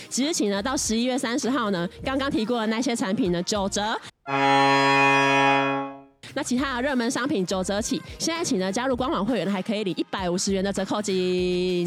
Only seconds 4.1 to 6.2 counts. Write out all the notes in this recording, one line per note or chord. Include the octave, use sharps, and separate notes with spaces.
C#3 E5 G#5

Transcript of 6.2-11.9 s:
那其他的热门商品九折起。现在起呢，加入官网会员还可以领一百五十元的折扣金。